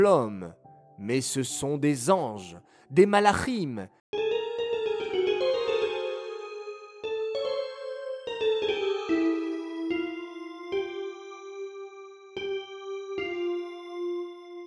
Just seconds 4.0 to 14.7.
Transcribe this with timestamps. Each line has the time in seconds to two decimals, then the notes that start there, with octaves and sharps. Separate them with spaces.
4.13 G#4
4.18 A4
4.31 A#4
4.59 A#4
4.73 A4
4.86 G#4
5.00 G4
5.13 F#4
5.27 G#4
5.41 C5
5.54 A#4
5.68 A4
5.82 G#4
7.04 A4
7.35 C#5
7.45 C5
8.27 A#4
8.41 A4
8.62 G#4
8.69 G4
9.09 E4
9.90 F4
10.72 G4
12.37 G4
13.18 F4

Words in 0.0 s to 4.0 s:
hommes, mais ce sont des anges, des malachim